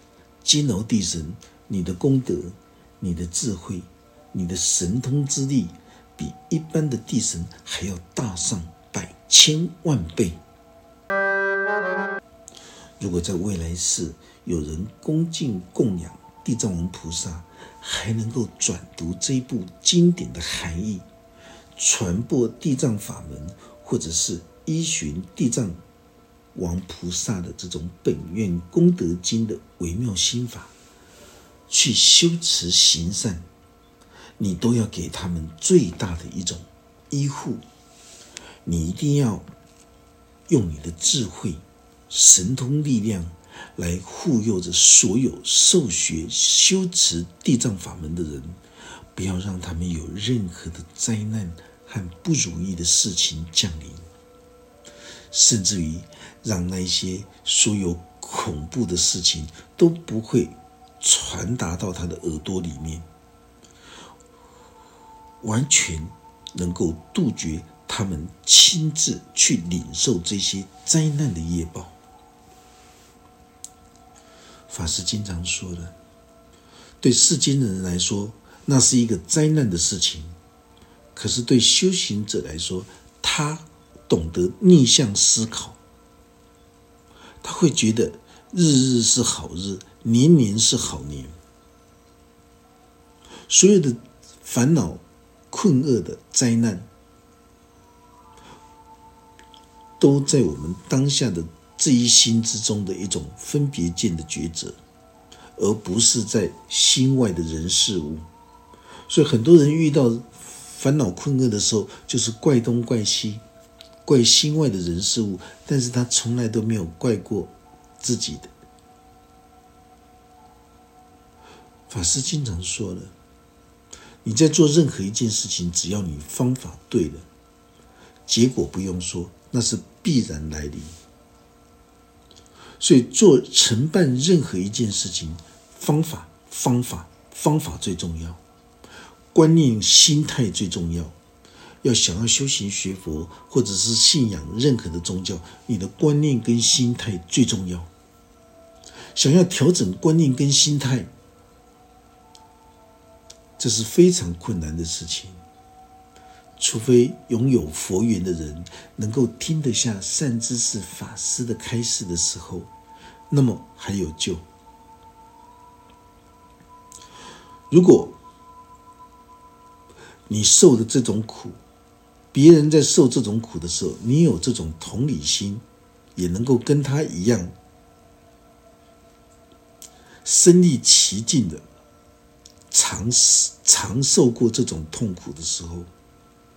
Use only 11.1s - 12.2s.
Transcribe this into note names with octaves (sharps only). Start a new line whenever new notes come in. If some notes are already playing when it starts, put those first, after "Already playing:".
Already playing: G3 D6 G6 B6
G#3
F#3
G3